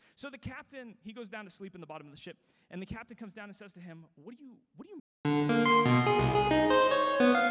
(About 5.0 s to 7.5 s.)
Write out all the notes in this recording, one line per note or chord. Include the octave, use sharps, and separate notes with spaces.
D3
A#3
C6
B2
G#4
C2
G#4
D#4
C5
C#5
B3
F5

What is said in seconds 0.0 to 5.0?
So the captain, he goes down to sleep in the bottom of the ship, and the captain comes down and says to him, What do you, what do you